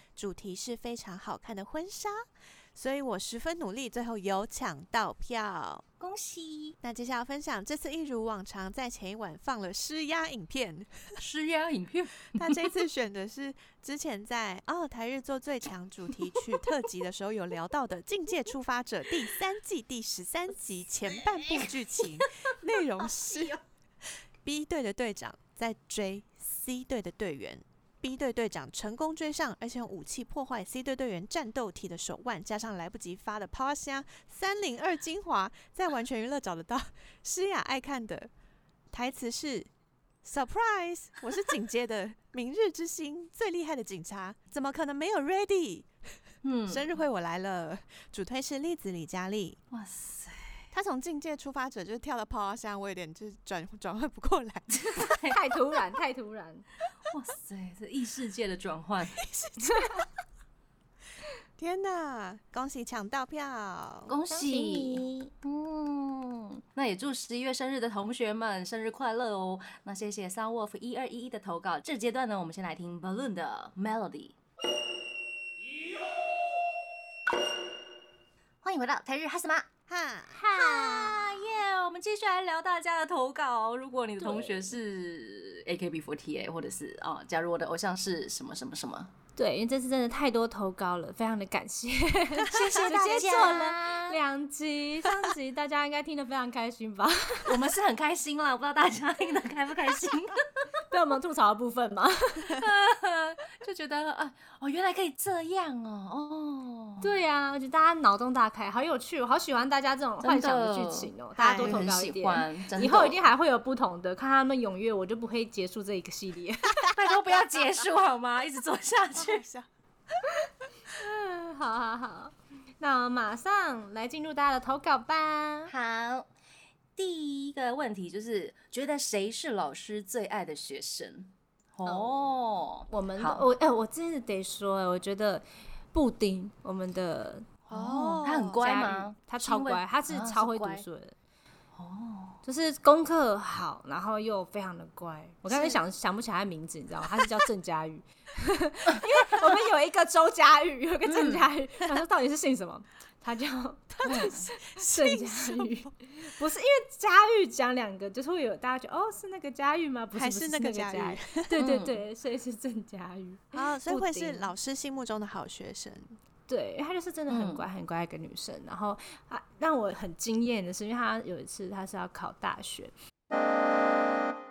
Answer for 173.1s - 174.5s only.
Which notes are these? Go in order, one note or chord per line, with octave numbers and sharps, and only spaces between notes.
G#3 A#3 C4 D4 D#5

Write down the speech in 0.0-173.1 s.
主题是非常好看的婚纱。所以我十分努力，最后有抢到票，恭喜！那接下来分享，这次一如往常，在前一晚放了施压影片，施压影片。他这次选的是之前在哦台日做最强主题曲特辑的时候有聊到的《境界出发者》第三季第十三集前半部剧情，内容是 B 队的队长在追 C 队的队员。B 队队长成功追上，而且用武器破坏 C 队队员战斗体的手腕，加上来不及发的抛虾三零二精华，在完全娱乐找得到。诗雅爱看的台词是：Surprise！我是警界的明日之星，最厉害的警察，怎么可能没有 Ready？嗯，生日会我来了，主推是栗子李佳丽。哇塞！他从境界出发者就是跳到泡花香，我有点就是转 转换不过来，太突然，太突然！哇塞，这异世界的转换！天哪，恭喜抢到票，恭喜！嗯，那也祝十一月生日的同学们生日快乐哦。那谢谢 Sun Wolf 一二一一的投稿。这阶段呢，我们先来听 Balloon 的 Melody。欢迎回到台日哈什么？哈哈耶！我们继续来聊大家的投稿。如果你的同学是 AKB48，或者是哦，假如我的偶像是什么什么什么。对，因为这次真的太多投稿了，非常的感谢， 谢谢大家。做了两集，上集大家应该听得非常开心吧？我们是很开心啦，不知道大家听得开不开心？被我们吐槽的部分吗？就觉得啊，哦，原来可以这样哦，哦，对呀，我觉得大家脑洞大开，好有趣，我好喜欢大家这种幻想的剧情哦，大家多投稿一点，以后一定还会有不同的，看他们踊跃，我就不会结束这一个系列，拜托不要结束好吗？一直做下去。嗯，好好好，那马上来进入大家的投稿吧。好，第一个问题就是，觉得谁是老师最爱的学生？哦，我们我哎，我真的得说，我觉得布丁，我们的哦，他很乖吗？他超乖，他是超会读书的。哦，就是功课好，然后又非常的乖。我刚才想想不起来他名字，你知道吗？他是叫郑佳玉，因为我们有一个周佳玉，有一个郑佳玉。他说到底是姓什么？他叫他是 郑佳玉，不是因为佳玉讲两个，就是会有大家觉得哦是那个佳玉吗？不是，是那个佳玉。对对对，所以是郑佳玉啊，所以会是老师心目中的好学生。对，她就是真的很乖很乖一个女生。然后啊，让我很惊艳的是，因为她有一次她是要考大学，